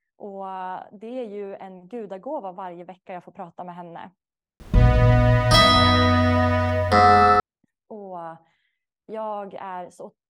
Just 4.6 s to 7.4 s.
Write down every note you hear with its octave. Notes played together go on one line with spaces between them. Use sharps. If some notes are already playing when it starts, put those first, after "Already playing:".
D#1 A#1 B3 D#5
F#2 D#4 E5
G#2 E6